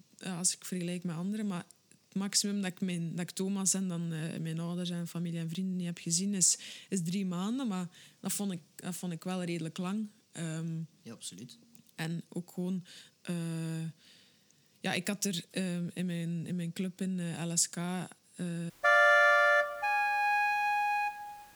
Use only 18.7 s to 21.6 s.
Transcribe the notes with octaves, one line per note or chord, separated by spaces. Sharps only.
D5 F5
G#5